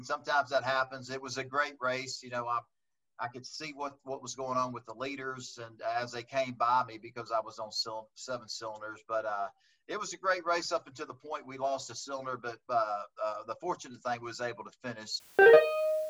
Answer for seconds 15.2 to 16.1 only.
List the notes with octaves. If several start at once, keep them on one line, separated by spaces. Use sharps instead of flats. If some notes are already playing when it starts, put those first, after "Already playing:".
G4
A#4
D#5